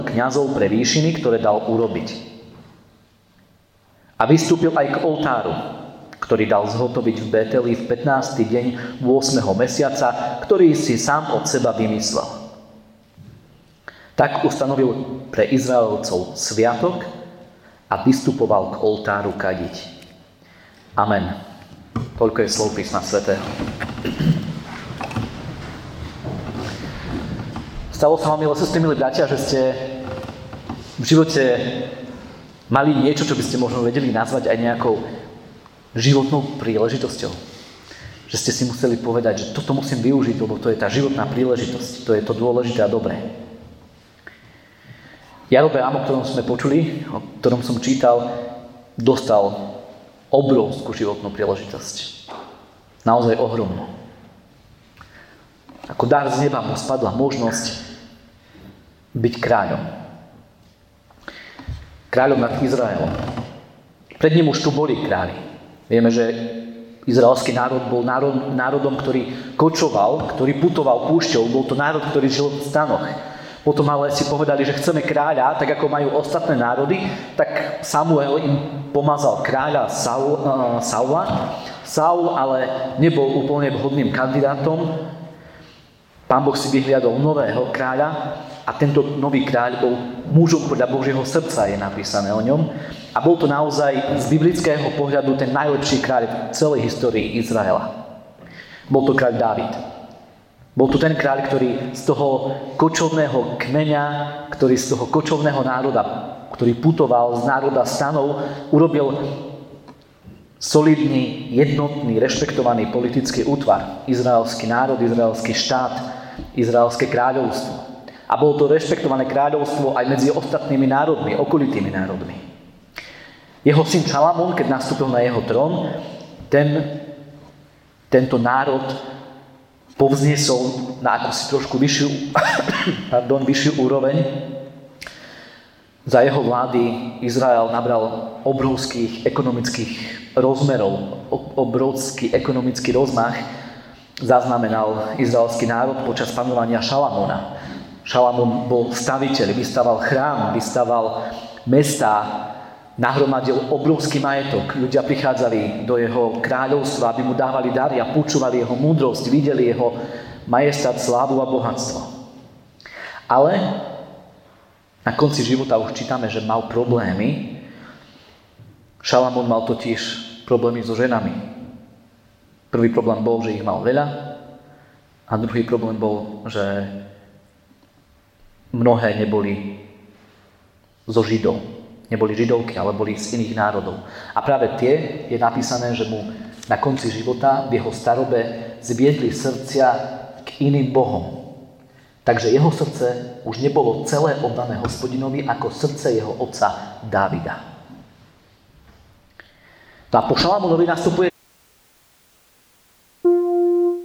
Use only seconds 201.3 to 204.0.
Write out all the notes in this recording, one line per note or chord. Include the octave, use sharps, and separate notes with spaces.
F4